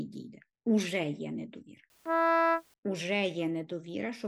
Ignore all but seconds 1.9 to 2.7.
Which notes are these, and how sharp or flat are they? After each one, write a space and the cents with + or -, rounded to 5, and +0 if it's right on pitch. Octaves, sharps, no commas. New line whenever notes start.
E4 +5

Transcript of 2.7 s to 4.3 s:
Уже є недовіра, що